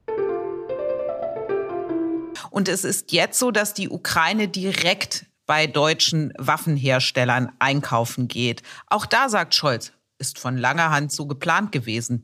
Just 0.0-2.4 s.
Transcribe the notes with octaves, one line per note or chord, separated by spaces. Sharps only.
A4
G4
F4
C5
D5
C5
D5
E5
E5
A4
G4
F4
E4